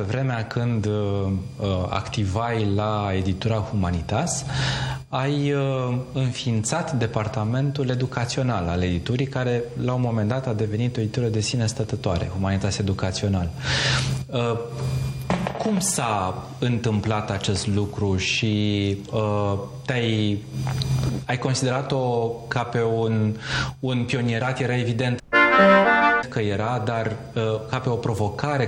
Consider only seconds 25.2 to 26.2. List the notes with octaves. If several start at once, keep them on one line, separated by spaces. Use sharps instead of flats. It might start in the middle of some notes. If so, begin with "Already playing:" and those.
A#2 D4 F4
C4
G3
C4
A#2 A#3 D4
D4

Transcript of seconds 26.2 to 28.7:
că era, dar uh, ca pe o provocare,